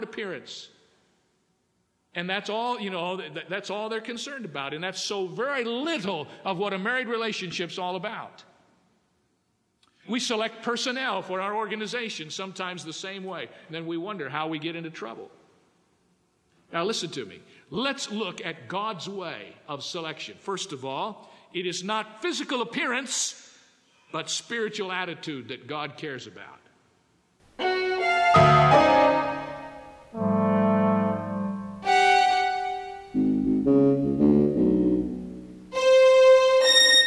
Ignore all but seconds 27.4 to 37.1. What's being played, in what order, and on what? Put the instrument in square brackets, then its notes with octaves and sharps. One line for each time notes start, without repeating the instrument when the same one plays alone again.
[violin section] F#4
F5 A5
[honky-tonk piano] D2 E5 D#6
[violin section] C#4 D#4 C5 [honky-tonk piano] D5 D#5 G#5
[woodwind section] G#2 F3 G3 [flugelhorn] A3
[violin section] G4 F#5 [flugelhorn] G5
[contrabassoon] G#1
G#1
C#3
C#2
D2
B1
[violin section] C5
A#6